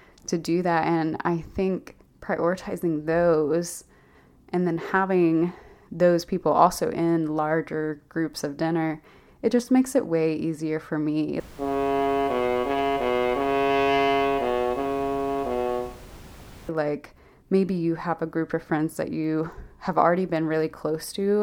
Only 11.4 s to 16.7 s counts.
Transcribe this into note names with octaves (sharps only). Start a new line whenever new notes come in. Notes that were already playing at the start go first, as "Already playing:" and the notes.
C#3
B2
C#3
B2
C#3
B2
C#3
B2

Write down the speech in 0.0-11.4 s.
to do that. And I think prioritizing those and then having those people also in larger groups of dinner, it just makes it way easier for me.